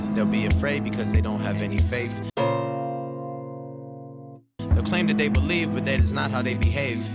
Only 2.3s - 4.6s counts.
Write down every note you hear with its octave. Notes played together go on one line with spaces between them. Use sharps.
A#2 C#3 C5 F5